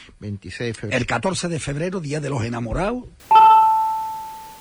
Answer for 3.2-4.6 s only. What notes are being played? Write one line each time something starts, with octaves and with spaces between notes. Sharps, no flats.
A5 E6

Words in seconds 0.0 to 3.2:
26 de febrero. El 14 de febrero, Día de los Enamorados.